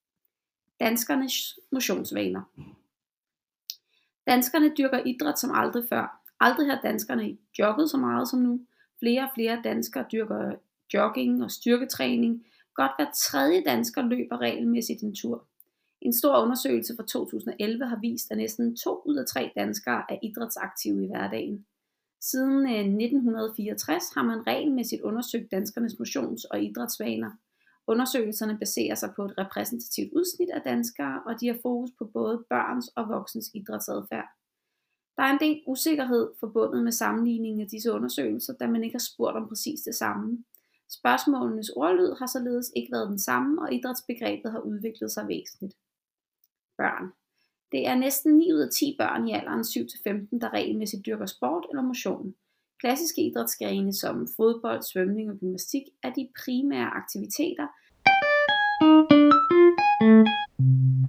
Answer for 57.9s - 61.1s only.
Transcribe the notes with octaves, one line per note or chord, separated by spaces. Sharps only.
G5
D5
G#5
D#4
D4
E6
F4
G#5
A3
G#5
C3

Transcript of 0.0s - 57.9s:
Danskernes motionsvaner. Danskerne dyrker idræt som aldrig før. Aldrig har danskerne jogget så meget som nu. Flere og flere danskere dyrker jogging og styrketræning. Godt hver tredje dansker løber regelmæssigt en tur. En stor undersøgelse fra 2011 har vist, at næsten 2 ud af 3 danskere er idrætsaktive i hverdagen. Siden øh, 1964 har man regelmæssigt undersøgt danskernes motions- og idrætsvaner. Undersøgelserne baserer sig på et repræsentativt udsnit af danskere, og de har fokus på både børns og voksens idrætsadfærd. Der er en del usikkerhed forbundet med sammenligningen af disse undersøgelser, da man ikke har spurgt om præcis det samme. Spørgsmålenes ordlyd har således ikke været den samme, og idrætsbegrebet har udviklet sig væsentligt børn. Det er næsten 9 ud af 10 børn i alderen 7-15, der regelmæssigt dyrker sport eller motion. Klassiske idrætsgrene som fodbold, svømning og gymnastik er de primære aktiviteter,